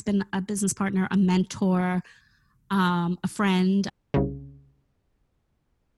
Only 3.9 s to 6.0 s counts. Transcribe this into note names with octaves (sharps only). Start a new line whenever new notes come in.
C2 C#3